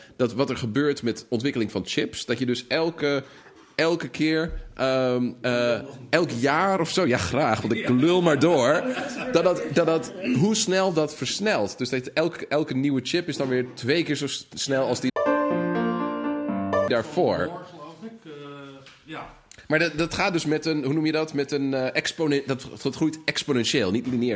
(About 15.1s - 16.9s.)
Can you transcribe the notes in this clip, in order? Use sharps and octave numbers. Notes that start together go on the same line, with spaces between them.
D5
D4 C5
F3
A#3
D4
D4
G2
D5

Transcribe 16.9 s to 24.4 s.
daarvoor. geloof ik. ja. Maar dat, dat gaat dus met een, hoe noem je dat? Met een eh exponent, dat, dat groeit exponentieel, niet lineair.